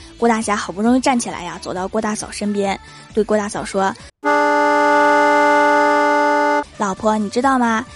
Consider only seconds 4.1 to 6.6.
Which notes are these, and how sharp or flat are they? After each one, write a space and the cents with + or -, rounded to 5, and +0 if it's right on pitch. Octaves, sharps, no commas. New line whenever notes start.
D4 +0 G#4 +0